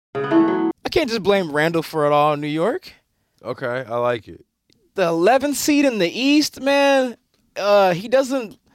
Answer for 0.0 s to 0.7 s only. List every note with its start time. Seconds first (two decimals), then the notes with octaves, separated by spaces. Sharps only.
0.15 C#3
0.24 B3
0.31 E3 A3
0.48 F#3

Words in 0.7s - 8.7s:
I can't just blame Randle for it all in New York. Okay. I like it. The 11th seed in the East, man. Uh, he doesn't.